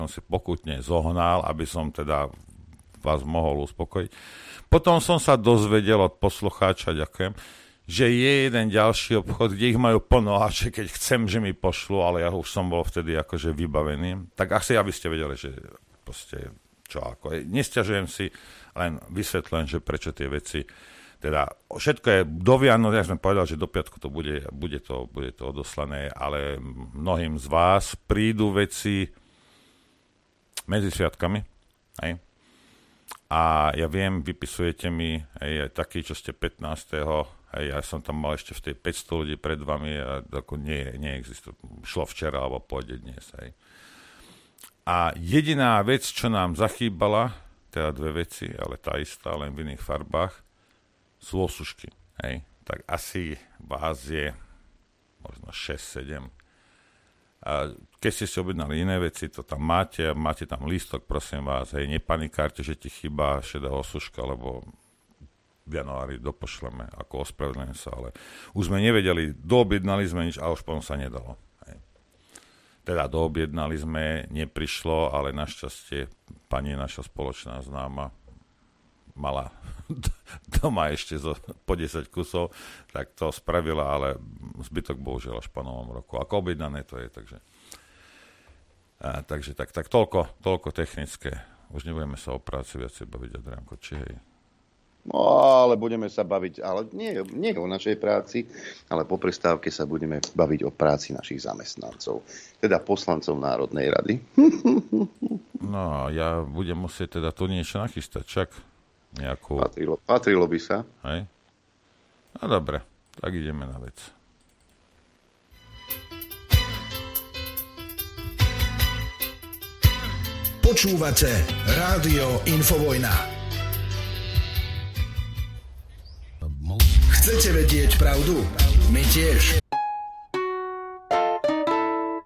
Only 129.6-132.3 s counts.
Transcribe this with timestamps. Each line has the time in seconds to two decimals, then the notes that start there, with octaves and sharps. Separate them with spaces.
129.72 G#5
130.34 F#4
131.11 F4 A4 D#5 F5
131.44 D#4 D5
131.67 E4 A4